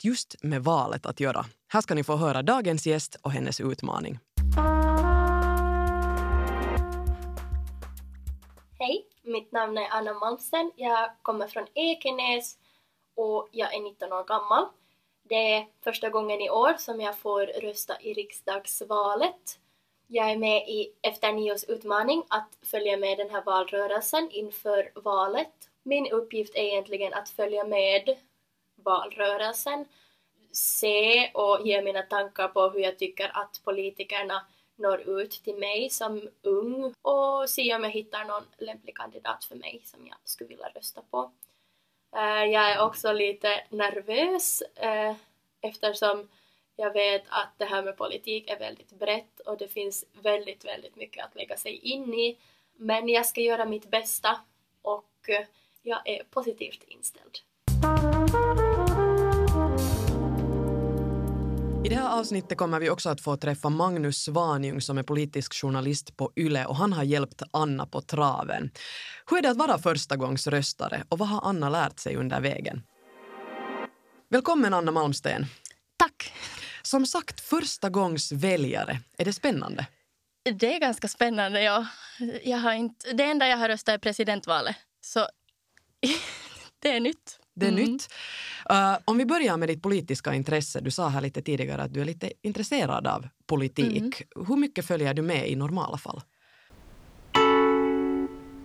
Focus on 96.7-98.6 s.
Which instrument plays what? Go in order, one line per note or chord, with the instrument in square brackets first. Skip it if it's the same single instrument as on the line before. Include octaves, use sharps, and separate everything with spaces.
[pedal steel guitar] C#4 F#4 B5 [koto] A4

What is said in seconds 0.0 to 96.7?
just med valet att göra. Här ska ni få höra dagens gäst och hennes utmaning. Hej, mitt namn är Anna Malmsten. Jag kommer från Ekenäs och jag är 19 år gammal. Det är första gången i år som jag får rösta i riksdagsvalet. Jag är med i Efter nios utmaning att följa med den här valrörelsen inför valet. Min uppgift är egentligen att följa med valrörelsen, se och ge mina tankar på hur jag tycker att politikerna når ut till mig som ung och se om jag hittar någon lämplig kandidat för mig som jag skulle vilja rösta på. Eh, jag är också lite nervös eh, eftersom jag vet att det här med politik är väldigt brett och det finns väldigt, väldigt mycket att lägga sig in i. Men jag ska göra mitt bästa och jag är positivt inställd. I det här avsnittet kommer vi också att få träffa Magnus Svanjung som är politisk journalist på YLE och han har hjälpt Anna på traven. Hur är det att vara förstagångsröstare och vad har Anna lärt sig under vägen? Välkommen Anna Malmsten. Tack. Som sagt, första gångs väljare. Är det spännande? Det är ganska spännande, ja. Jag har inte, det enda jag har röstat är presidentvalet. Så det är nytt. Det är mm. nytt. Uh, om vi börjar med ditt politiska intresse. Du sa här lite tidigare att du är lite intresserad av politik. Mm. Hur mycket följer du med i normala fall?